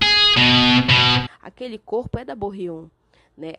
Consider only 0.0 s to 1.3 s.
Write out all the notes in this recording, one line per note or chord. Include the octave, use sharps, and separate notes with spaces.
G#4
B2
B2